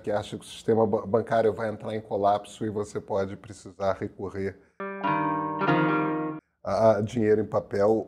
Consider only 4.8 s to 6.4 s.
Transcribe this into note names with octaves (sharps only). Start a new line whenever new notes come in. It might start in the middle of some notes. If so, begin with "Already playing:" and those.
Already playing: G3
G2 D#3
G3
F2 D#3 F3
G3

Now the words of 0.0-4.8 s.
que acha que o sistema bancário vai entrar em colapso e você pode precisar recorrer